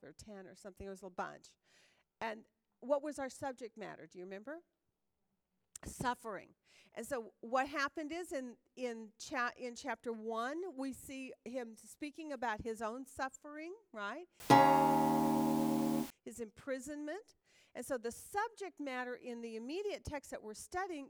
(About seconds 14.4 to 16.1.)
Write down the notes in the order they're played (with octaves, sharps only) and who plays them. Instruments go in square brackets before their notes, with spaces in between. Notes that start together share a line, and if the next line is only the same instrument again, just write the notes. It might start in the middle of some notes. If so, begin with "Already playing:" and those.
[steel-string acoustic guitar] D#2 C#4 A#5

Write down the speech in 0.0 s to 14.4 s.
or 10 or something. It was a bunch. And what was our subject matter? Do you remember? Suffering. And so what happened is in in cha- in chapter 1 we see him speaking about his own suffering, right?